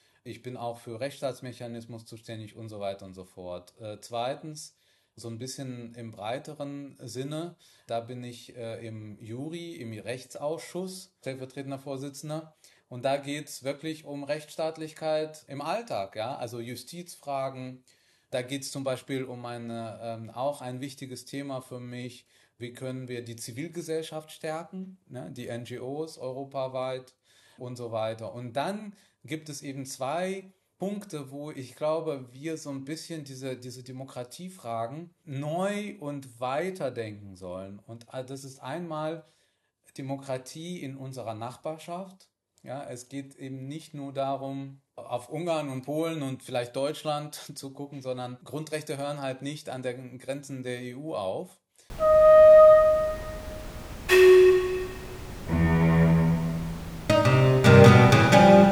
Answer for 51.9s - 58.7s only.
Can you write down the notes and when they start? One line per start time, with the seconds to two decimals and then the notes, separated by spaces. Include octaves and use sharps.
52.01 D#5
54.10 F#4
55.47 E2
57.10 D#4
57.25 C3
57.64 G2 C3 D#3
57.84 B2 A#3 B3
58.12 C#3 E3
58.32 F3 G3 C#4